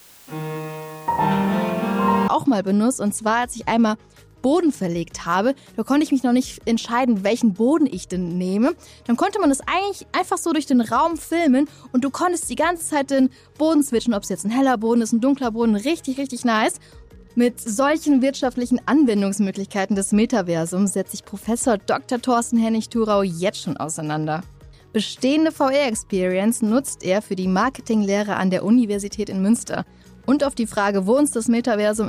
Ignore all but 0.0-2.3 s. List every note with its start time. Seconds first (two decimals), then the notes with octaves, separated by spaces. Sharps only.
0.29 D#3
1.08 A#5
1.18 D#3 G3 A5
1.48 F3 A3
1.77 G3 A#3
1.99 C6
2.08 A#5